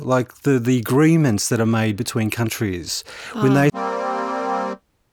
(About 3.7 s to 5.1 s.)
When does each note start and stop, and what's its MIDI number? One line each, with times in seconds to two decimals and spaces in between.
3.74 4.73 55
3.74 4.73 58
3.74 4.73 60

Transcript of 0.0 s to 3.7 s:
like the, the agreements that are made between countries. When Ah. they